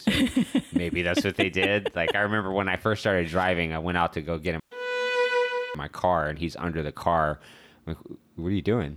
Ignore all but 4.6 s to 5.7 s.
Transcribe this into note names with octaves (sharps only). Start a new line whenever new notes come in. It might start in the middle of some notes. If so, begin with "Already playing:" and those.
B4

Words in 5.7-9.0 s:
my car and he's under the car. I'm like, what are you doing?